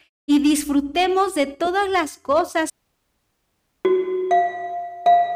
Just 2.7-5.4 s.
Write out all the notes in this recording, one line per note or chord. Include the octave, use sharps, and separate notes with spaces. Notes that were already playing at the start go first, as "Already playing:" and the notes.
F#4
F5
F5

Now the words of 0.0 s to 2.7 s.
y disfrutemos de todas las cosas,